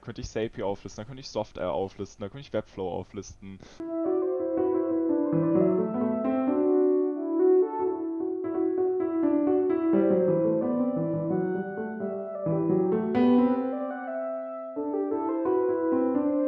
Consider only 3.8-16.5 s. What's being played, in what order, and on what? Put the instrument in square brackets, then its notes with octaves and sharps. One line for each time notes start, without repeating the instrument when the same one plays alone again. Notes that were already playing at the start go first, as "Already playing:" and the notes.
Already playing: [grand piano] E4
[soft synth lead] E5
[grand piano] F#4 [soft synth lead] D5
[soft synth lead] C5
[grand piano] E4 [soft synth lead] C5
[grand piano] F#4 [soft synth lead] B4
[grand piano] E4 [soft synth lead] C5
[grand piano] E4 [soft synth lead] B4
[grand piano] D4 [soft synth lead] B4
[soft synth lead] C5
[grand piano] E3
[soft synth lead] D5
[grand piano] F#3
[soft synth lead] E5
[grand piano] A3 [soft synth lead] E5
[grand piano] B3
A3
C4
[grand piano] D4 [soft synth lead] F#4
[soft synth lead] E4
F#4
A4
[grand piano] F#4
E4
F#4
E4
F#4
F#4
E4
D4
F#4
E4
[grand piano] G3 [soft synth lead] C5
[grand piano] F#3
E3
A3
[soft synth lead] C5
[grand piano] B3 [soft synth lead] D5
[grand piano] C4
E3
E3
[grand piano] F#3 [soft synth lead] F#5
[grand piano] G3
A3
[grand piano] G3 [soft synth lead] E5
[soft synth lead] E5
D5
[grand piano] E3
[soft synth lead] G4
[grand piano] F#3 [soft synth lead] G4
[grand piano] A3 [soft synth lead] F#4
[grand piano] B3 [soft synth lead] G4
[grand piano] C4 [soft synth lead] B4
[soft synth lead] C5
D5
F#5
E5
[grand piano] D4 [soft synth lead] A4
[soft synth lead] G4
[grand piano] E4 [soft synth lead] A4
[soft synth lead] C5
[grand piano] F#4 [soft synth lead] B4
[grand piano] E4
C4
[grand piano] D4 [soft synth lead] C5